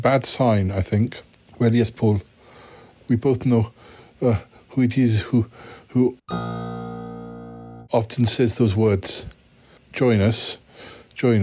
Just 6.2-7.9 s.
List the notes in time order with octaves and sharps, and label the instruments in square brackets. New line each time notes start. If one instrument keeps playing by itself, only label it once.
[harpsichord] A#1 D#6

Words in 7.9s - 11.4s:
often says those words. Join us, join